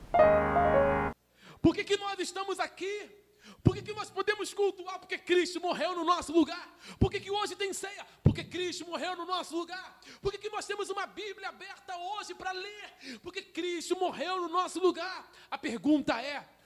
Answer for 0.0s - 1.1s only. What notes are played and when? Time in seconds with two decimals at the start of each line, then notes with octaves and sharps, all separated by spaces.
0.14 F5
0.19 D#2 D#3 G#3 C#4 G#4 D#5
0.56 F5
0.65 D#5
0.74 C#5